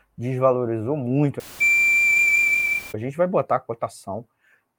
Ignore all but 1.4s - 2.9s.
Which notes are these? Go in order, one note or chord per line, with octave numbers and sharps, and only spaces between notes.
D7